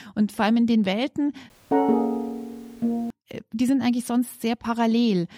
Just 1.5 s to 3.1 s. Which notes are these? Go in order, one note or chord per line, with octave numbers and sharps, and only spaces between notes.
C#4 A4 F#5 A#5
A#3 G#4
A#3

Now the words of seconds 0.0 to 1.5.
Und vor allem in den Welten,